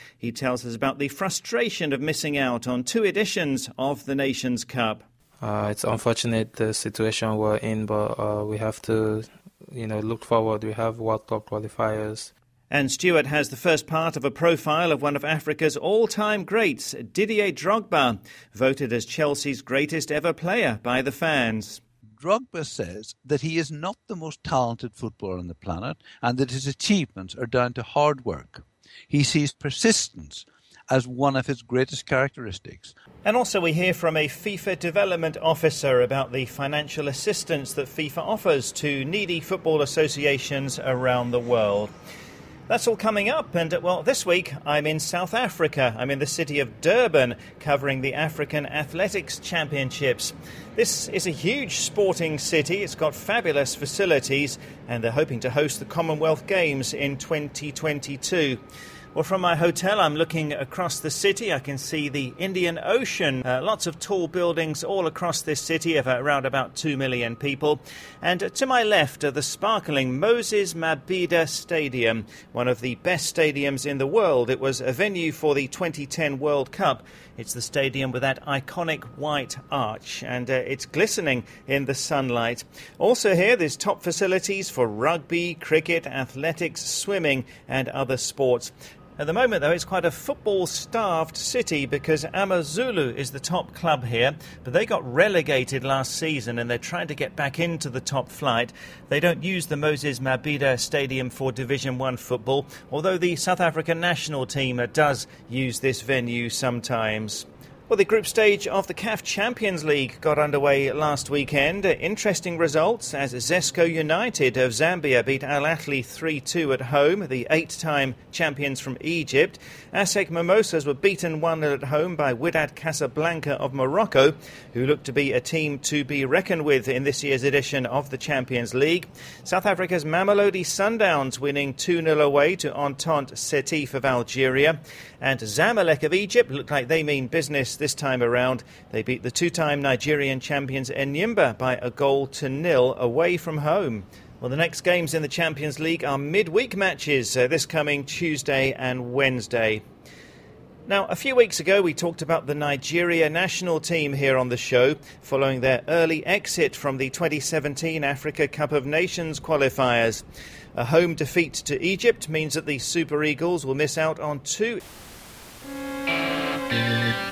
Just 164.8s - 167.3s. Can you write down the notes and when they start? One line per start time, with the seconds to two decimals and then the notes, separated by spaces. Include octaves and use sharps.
165.65 C#4 C5
166.08 D3 E3
166.71 A#2 G3 A6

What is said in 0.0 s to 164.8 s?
He tells us about the frustration of missing out on two editions of the Nations Cup. Uh, it's unfortunate the situation we're in, but uh, we have to, you know, look forward. We have World Cup qualifiers. And Stuart has the first part of a profile of one of Africa's all time greats, Didier Drogba, voted as Chelsea's greatest ever player by the fans. Drogba says that he is not the most talented footballer on the planet and that his achievements are down to hard work. He sees persistence as one of his greatest characteristics. And also, we hear from a FIFA development officer about the financial assistance that FIFA offers to needy football associations around the world. That's all coming up. And uh, well, this week I'm in South Africa. I'm in the city of Durban covering the African Athletics Championships. This is a huge sporting city. It's got fabulous facilities and they're hoping to host the Commonwealth Games in 2022. Well, from my hotel, I'm looking across the city. I can see the Indian Ocean. Uh, lots of tall buildings all across this city of around about 2 million people. And to my left are the sparkling Moses Mabhida Stadium, one of the best stadiums in the world. It was a venue for the 2010 World Cup. It's the stadium with that iconic white arch, and uh, it's glistening in the sunlight. Also, here, there's top facilities for rugby, cricket, athletics, swimming, and other sports. At the moment, though, it's quite a football starved city because Amazulu is the top club here, but they got relegated last season and they're trying to get back into the top flight. They don't use the Moses Mabhida Stadium for Division 1 football, although the South African national team does use this venue sometimes. Well, the group stage of the CAF Champions League got underway last weekend. Interesting results as Zesco United of Zambia beat Al Ahly 3 2 at home, the eight time champions from Egypt. ASEC Mimosas were beaten 1 0 at home by Wydad Casablanca of Morocco, who look to be a team to be reckoned with in this year's edition of the Champions League. South Africa's Mamelodi Sundowns winning 2 0 away to Entente Setif of Algeria. And Zamalek of Egypt looked like they mean business this time around. They beat the two time Nigerian champions Enyimba by a goal to nil away from home. Well, the next games in the Champions League are midweek matches uh, this coming Tuesday and Wednesday. Now, a few weeks ago, we talked about the Nigeria national team here on the show following their early exit from the 2017 Africa Cup of Nations qualifiers. A home defeat to Egypt means that the Super Eagles will miss out on two